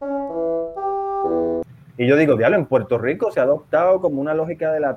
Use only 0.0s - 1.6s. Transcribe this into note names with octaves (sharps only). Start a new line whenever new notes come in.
C#4
E3
G4
E2